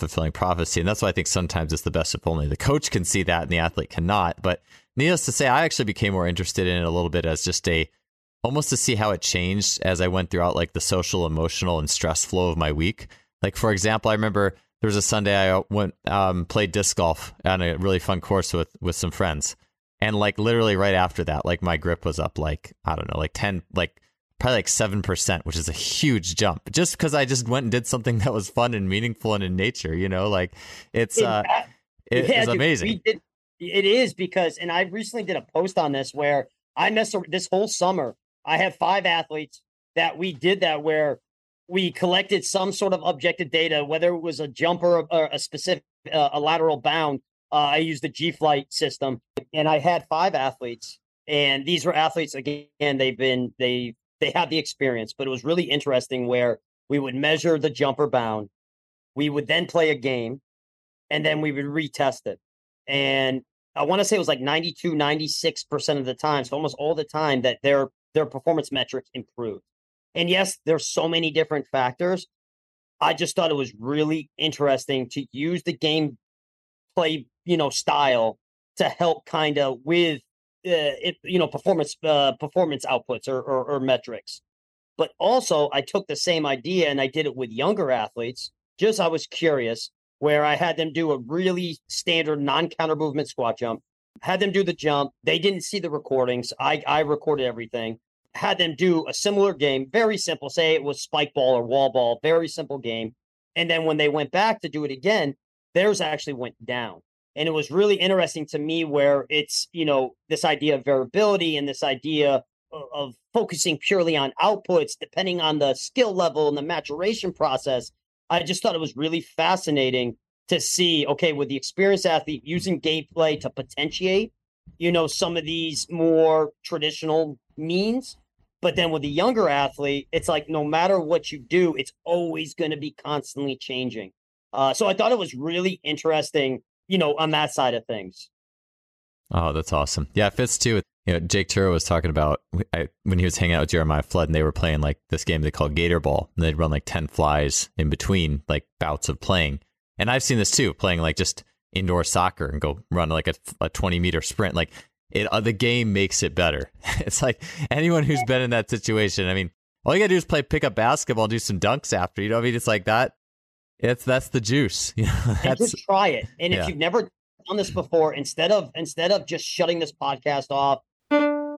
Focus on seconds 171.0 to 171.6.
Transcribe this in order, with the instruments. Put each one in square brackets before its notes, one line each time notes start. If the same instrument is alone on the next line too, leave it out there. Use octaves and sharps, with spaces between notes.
[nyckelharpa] D4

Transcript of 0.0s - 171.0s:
fulfilling prophecy. And that's why I think sometimes it's the best if only the coach can see that and the athlete cannot. But needless to say, I actually became more interested in it a little bit as just a almost to see how it changed as I went throughout like the social, emotional, and stress flow of my week. Like, for example, I remember there was a Sunday I went, um, played disc golf on a really fun course with, with some friends. And like literally right after that, like my grip was up like, I don't know, like 10, like probably like 7%, which is a huge jump just because I just went and did something that was fun and meaningful and in nature, you know, like it's, uh, it, yeah, it's amazing. Did, it is because, and I recently did a post on this where I messed this whole summer. I have five athletes that we did that where we collected some sort of objective data, whether it was a jumper or a specific, uh, a lateral bound. Uh, I used the G Flight system, and I had five athletes, and these were athletes again. They've been they they had the experience, but it was really interesting where we would measure the jumper bound, we would then play a game, and then we would retest it. And I want to say it was like 92, 96% of the time, so almost all the time that their their performance metrics improved. And yes, there's so many different factors. I just thought it was really interesting to use the game play, you know, style to help kind of with it, you know performance uh, performance outputs or, or, or metrics. But also, I took the same idea and I did it with younger athletes. Just I was curious, where I had them do a really standard non counter movement squat jump. Had them do the jump. They didn't see the recordings. I I recorded everything. Had them do a similar game, very simple. Say it was spike ball or wall ball, very simple game. And then when they went back to do it again, theirs actually went down. And it was really interesting to me where it's, you know, this idea of variability and this idea of, focusing purely on outputs, depending on the skill level and the maturation process. I just thought it was really fascinating to see, okay, with the experienced athlete using gameplay to potentiate, you know, some of these more traditional means. But then with the younger athlete, it's like no matter what you do, it's always going to be constantly changing. Uh, so I thought it was really interesting, you know, on that side of things. Oh, that's awesome. Yeah, it fits too. You know, Jake Tuura was talking about I, when he was hanging out with Jeremiah Flood and they were playing like this game they called Gator Ball and they'd run like 10 flies in between like bouts of playing. And I've seen this too, playing like just indoor soccer and go run like a, a 20 meter sprint. Like it, uh, the game makes it better. it's like anyone who's been in that situation. I mean, all you gotta do is play pickup basketball, do some dunks after. You know, I mean, it's like that. It's that's the juice. That's, and just try it. And yeah. if you've never done this before, instead of instead of just shutting this podcast off